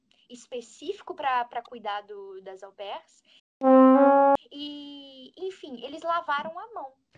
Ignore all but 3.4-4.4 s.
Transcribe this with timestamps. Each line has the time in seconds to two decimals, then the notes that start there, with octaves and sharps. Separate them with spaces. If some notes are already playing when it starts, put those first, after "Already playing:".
3.63 C4
3.95 C#4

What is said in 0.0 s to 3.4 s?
específico para cuidar do, das au pairs.